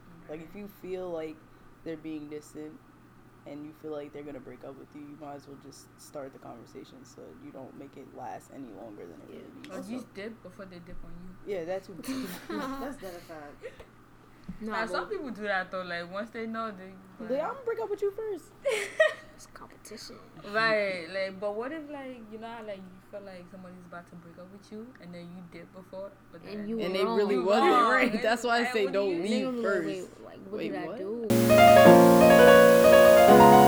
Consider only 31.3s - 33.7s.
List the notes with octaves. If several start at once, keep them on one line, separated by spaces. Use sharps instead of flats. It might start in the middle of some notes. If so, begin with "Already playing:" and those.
Already playing: A#2 G#3 C#4
D#5
F5
D#5
C#5
F3 A#3 C#4 F4
D#5
C#5
B4
C#5
D#5
C#5
D#5
F5
C#3 G#3 B3 F4 F#5
A#5
F#5